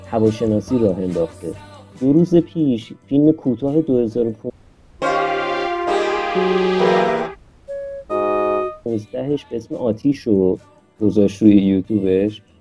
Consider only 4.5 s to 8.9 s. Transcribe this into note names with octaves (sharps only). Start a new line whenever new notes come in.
D#3 C#4 F4 G4 C5 F5
G3 A#3 D#4 G4 G#4
F#3
E2 C3 A#3 A#4 B4
C#5
G#2 F#4 D#5